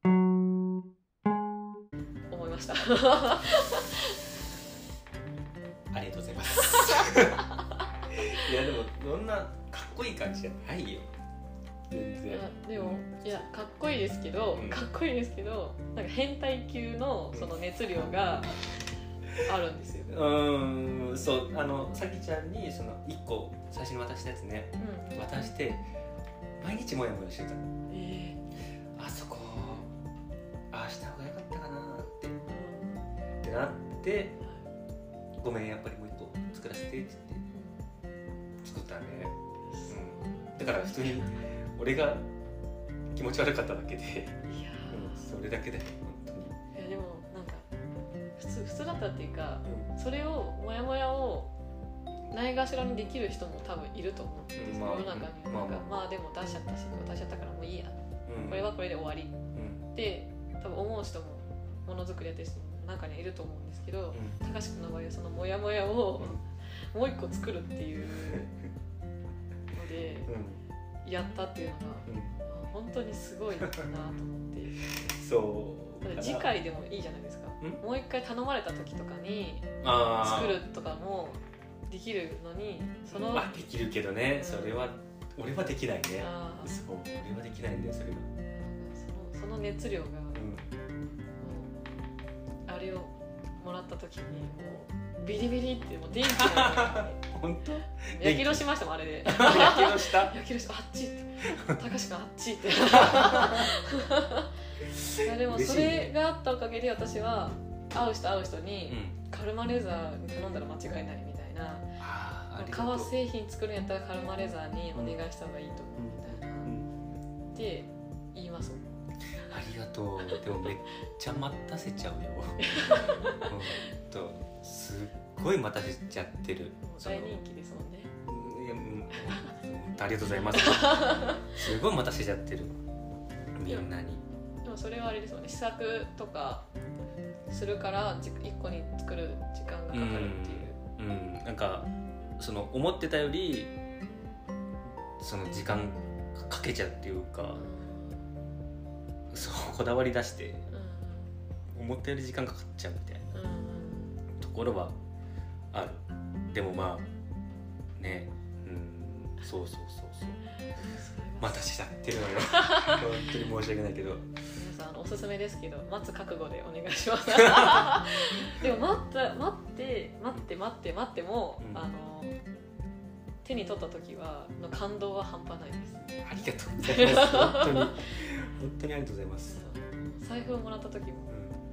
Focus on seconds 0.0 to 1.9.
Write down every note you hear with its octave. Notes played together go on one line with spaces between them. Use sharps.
F#3
G#3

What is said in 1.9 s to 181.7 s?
思いました。ありがとうございます。いやでもそんなかっこいい感じじゃないよ全い然やでもいやかっこいいですけど、うん。かっこいいですけどなんか変態級のその熱量があるんですよ。うんそうあのさきちゃんにその1個最初に渡したやつね、うん。渡して毎日モヤモヤしてた。のえあそこああした方がよかったかなって。ーってなって ごめんやっぱりもう1個作らせてって言って。作ったね、うん、だから普通に俺が気持ち悪かっただけで、いやうん、それだけだよ本ーいやでもなんか普通普通だったっていうか当に、それをモヤモヤをないがしろにできる人も多分いると思うんです、まあ世の中にはまあなん。か、まあでも出しちゃったし出しちゃったからもういいや。うん。これはこれで終わり。うん。って多分思う人もものづくりやってる人も中にはいると思うんですけどうん。高橋君の場合はそのモヤモヤをもう一個作るっていうのでうんやったっていうのがうん。あ本当にすごいなと思って。そう次回でもいいじゃないですか。ん？もう一回頼まれた時とかに作るとかもできるのにその、まあできるけどね、うん。それは俺はできないね。そう俺はできないんだよそれが、そのその熱量が、もうん、うあれをもらった時にもうビリビリってもう電気が。本当？焼きろしましたもんあれで。やけどした？焼きろしあっち。って高橋君あっちって。いやでもそれがあったおかげで私は会う人会う人うに、ん。カルマレザーに頼んだら間違いないみたいな。革製品作るんやったらカルマレザーにお願いした方がいいと思うみたいな、うん。って言いますもん。ありがとう。でもめっちゃ待たせちゃうよ。ほんとすっごい待たせちゃってる。もう大人気ですもんね。いやうん本当ありがとうございます。すごい待たせちゃってる。みんなに。でもそれはあれですよね。試作とか するからじ1個に作る時間がかかるっていう、うんなんか その思ってたよりその時間かけちゃうっていうかそうこだわり出してうん。思ったより時間かかっちゃうみたいなころはある。でもまあねうんそうそうそうそう。それが待たせちゃってるのよ本当に申し訳ないけど。皆さんおすすめですけど待つ覚悟でお願いします。でも待った待って待って待って待っても、うん。あの手に取った時はの感動は半端ないです。ありがとうございます。本当に。本当にありがとうございます、財布をもらった時もう